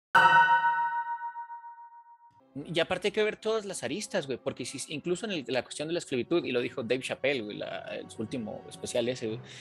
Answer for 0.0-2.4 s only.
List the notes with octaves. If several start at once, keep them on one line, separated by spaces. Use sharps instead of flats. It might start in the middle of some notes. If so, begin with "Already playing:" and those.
A#5 E6 F#6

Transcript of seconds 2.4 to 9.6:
Y aparte hay que ver todas las aristas, güey, porque si, incluso en la cuestión de la esclavitud, y lo dijo Dave Chappelle, güey, el su último especial ese, güey,